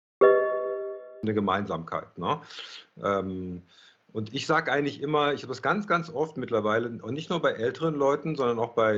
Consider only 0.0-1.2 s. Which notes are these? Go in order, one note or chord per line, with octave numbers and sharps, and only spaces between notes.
G4 B4 D#5